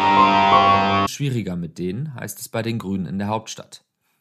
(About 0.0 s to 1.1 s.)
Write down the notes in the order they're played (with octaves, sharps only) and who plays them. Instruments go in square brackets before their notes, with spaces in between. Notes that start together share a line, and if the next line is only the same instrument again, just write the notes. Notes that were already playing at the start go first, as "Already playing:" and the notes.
Already playing: [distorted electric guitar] G2 [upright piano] A#5
[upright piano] C6
C#6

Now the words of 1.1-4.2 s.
schwieriger mit denen, heißt es bei den Grünen in der Hauptstadt.